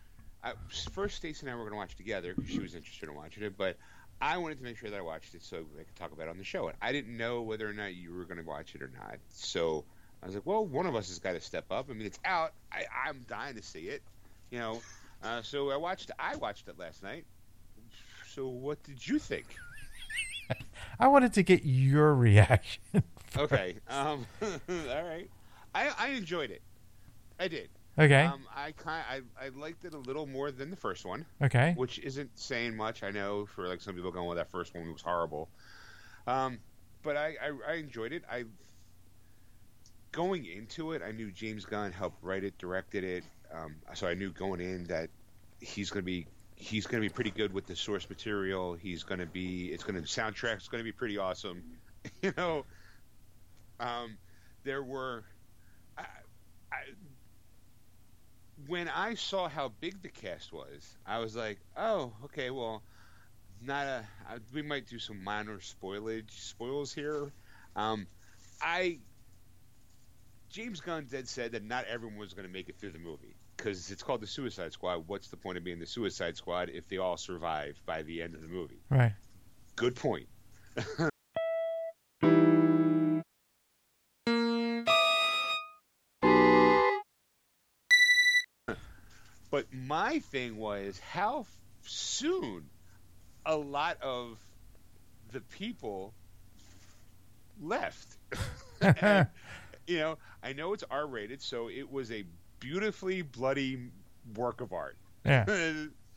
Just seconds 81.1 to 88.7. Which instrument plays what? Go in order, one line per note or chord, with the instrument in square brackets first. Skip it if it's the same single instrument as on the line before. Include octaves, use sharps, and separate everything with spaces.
[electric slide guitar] E5
[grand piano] E3 G3 E4 [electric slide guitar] D#4
[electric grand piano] A#3
[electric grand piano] E5 D6 [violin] D#6
[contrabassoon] B1 [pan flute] G4 [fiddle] G#4 [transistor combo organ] B4 A5 C6
[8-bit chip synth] B6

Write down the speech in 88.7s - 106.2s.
but my thing was how soon a lot of the people left. and, you know, I know it's R rated, so it was a beautifully bloody work of art. Yeah.